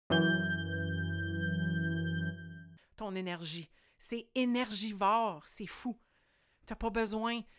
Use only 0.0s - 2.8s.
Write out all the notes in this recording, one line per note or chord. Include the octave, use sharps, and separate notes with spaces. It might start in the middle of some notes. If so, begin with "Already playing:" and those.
F#2 E3 G6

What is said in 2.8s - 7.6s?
ton énergie. C'est énergivore, c'est fou. Tu n'as pas besoin